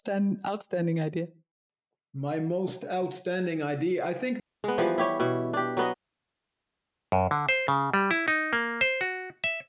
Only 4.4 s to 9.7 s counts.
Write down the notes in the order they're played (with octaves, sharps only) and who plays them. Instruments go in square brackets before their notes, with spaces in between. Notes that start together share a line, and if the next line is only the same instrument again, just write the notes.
[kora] G#3 B3
E3 F3 G3
E4 G4 C#5
B2 E4
D4 G4
F#3 B3 D#5
[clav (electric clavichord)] F#2
D3
C5
C#3
G3
E4
D#4
A#3
C5
F#4
E5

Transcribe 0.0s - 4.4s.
stand, outstanding idea. My most outstanding idea, I think